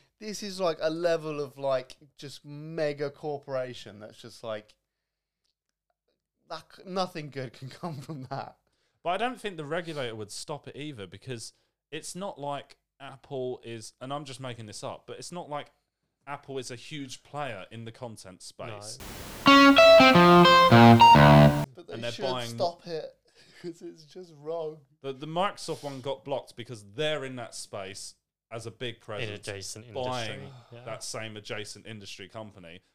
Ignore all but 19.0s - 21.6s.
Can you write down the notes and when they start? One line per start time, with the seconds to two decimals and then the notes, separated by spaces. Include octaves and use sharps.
19.47 C#4
19.78 E5
20.00 C4
20.15 F3
20.45 C5
20.72 A#2
21.01 A#5
21.15 D2